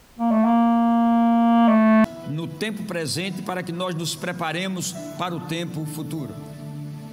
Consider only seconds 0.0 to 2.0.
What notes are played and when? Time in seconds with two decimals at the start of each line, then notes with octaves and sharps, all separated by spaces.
0.19 A#3
0.31 A3
0.45 A#3
1.68 A3